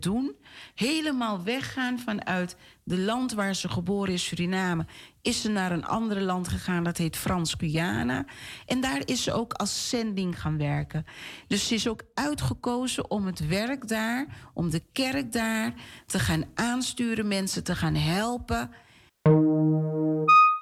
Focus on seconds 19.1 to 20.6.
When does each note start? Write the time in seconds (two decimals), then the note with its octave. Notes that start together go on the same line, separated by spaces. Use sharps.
19.26 D#3
20.28 D#6